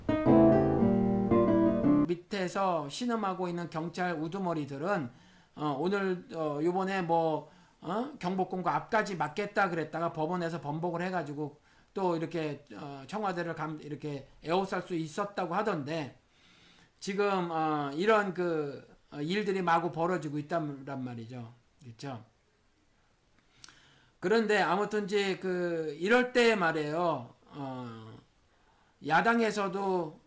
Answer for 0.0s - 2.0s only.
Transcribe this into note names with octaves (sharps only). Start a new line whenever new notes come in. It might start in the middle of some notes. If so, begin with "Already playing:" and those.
D#4
E2 C#3 E3 A3 C4 E4
G4
A#2 G3 A#3
A#2 G3 A#3 F4
E4
D#4
C#3 F3 G#3 C4 D4